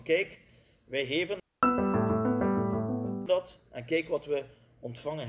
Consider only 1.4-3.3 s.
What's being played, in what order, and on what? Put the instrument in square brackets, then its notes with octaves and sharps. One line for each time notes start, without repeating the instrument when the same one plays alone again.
[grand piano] B3 E6
G3
A2
A2
B3
G3
A2
A2
B3
G3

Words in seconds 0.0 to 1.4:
kijk, wij geven